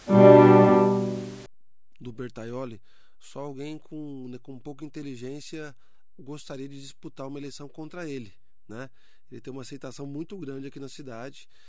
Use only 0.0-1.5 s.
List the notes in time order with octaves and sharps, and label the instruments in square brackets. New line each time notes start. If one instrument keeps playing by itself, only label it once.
[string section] B2 G3 D4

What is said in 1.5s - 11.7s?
do Bertaioli, só alguém com, né, com pouca inteligência gostaria de disputar uma eleição contra ele. Né? Ele tem uma aceitação muito grande aqui na cidade.